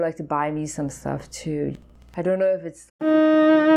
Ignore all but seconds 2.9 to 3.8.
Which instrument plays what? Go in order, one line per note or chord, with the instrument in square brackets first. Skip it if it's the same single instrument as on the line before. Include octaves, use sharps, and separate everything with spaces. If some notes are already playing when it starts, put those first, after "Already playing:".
[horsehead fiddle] D#4